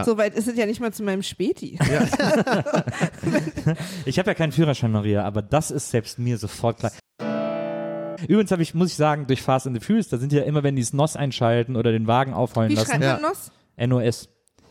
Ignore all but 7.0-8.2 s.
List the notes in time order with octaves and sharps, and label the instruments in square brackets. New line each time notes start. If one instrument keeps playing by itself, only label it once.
[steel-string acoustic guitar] C#3 E3 A3 D4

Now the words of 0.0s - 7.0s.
so weit ist es ja nicht mal zu meinem Späti. Ich habe ja keinen Führerschein, Maria, aber das ist selbst mir sofort klar.